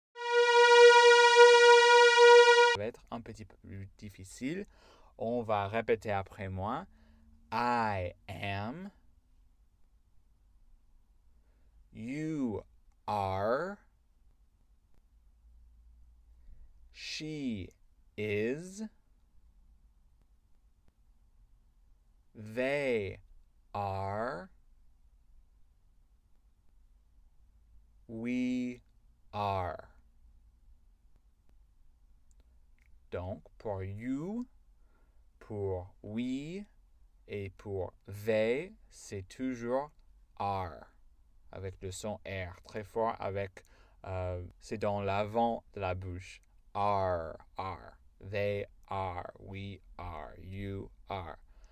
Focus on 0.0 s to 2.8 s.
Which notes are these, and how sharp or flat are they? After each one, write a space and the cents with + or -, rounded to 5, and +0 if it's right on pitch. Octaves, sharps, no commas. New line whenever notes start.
A#4 +45